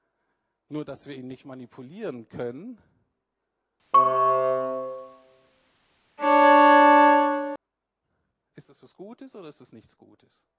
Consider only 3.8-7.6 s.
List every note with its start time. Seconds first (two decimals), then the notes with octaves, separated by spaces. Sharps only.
3.94 C3 C#6
6.21 D4 C#5